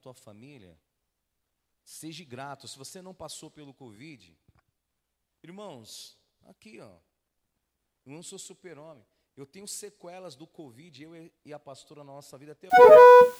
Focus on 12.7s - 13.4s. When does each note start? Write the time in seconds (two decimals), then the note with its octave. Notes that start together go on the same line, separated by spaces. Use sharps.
12.74 F#5
12.79 B4
12.84 A4
12.90 D#5
12.95 B4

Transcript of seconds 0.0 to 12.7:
tua família, Seja grato. Se você não passou pelo Covid, irmãos, aqui ó, eu não sou super-homem. Eu tenho sequelas do Covid, eu e a pastora na nossa vida até